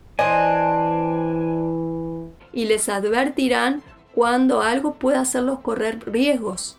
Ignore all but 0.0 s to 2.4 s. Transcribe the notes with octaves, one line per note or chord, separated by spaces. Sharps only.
E3 C4 D4 D#5 G#5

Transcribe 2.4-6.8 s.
y les advertirán cuando algo pueda hacerlos correr riesgos.